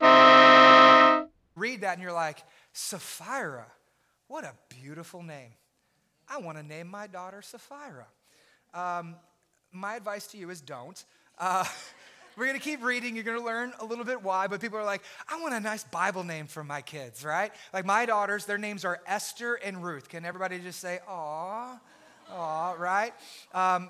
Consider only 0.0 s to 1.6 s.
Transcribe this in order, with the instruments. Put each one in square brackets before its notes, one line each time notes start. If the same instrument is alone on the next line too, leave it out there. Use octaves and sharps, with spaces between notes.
[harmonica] C4 D#4 E5